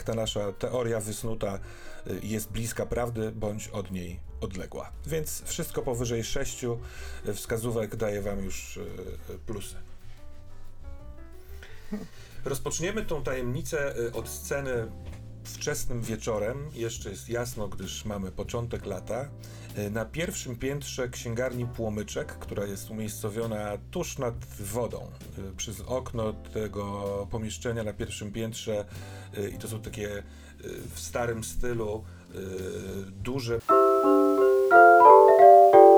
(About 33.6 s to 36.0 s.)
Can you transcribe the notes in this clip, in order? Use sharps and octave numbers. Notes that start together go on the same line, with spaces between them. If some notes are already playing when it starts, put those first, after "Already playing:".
E4 G4 C5 E5 E6
D4 G4 C5
G4 C5
F4 A4 C5 F5 F6
B5
G4 A4 B4 D5 A5
E5
G4 D5 F5
F4 G4 A4 D5 G5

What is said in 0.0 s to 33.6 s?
ta nasza teoria wysnuta y, jest bliska prawdy, bądź od niej odległa. Więc wszystko powyżej 6 wskazówek daje wam już plusy. Rozpoczniemy tą tajemnicę od sceny wczesnym wieczorem. Jeszcze jest jasno, gdyż mamy początek lata. Y, Na pierwszym piętrze księgarni Płomyczek, która jest umiejscowiona tuż nad wodą. Y, Przez okno tego pomieszczenia na pierwszym piętrze y, i to są takie w starym stylu duże,